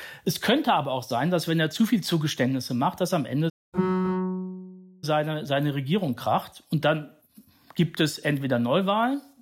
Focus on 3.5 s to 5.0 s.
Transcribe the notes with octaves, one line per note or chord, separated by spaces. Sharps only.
F#3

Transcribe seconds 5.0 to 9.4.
seine, seine Regierung kracht und dann gibt es entweder Neuwahlen